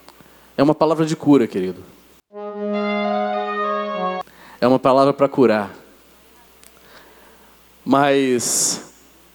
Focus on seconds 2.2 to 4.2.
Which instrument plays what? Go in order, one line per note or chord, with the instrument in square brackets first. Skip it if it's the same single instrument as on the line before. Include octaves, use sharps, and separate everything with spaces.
[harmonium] G#3
G#3
[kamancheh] F5
F#5
[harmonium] G#3 [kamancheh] D#5
[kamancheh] C#5
[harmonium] F#3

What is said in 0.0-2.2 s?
É uma palavra de cura, querido.